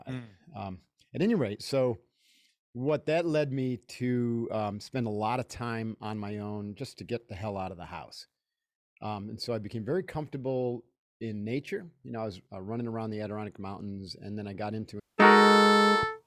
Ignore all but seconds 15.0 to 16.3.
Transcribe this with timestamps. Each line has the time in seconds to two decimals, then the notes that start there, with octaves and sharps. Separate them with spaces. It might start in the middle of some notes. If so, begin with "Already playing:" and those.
15.20 G#3 D#4 F#4 A4 A#4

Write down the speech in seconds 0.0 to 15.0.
Mm. Um, at any rate, so what that led me to um, spend a lot of time on my own just to get the hell out of the house. Um, and so I became very comfortable in nature. You know, I was uh, running around the Adirondack Mountains, and then I got into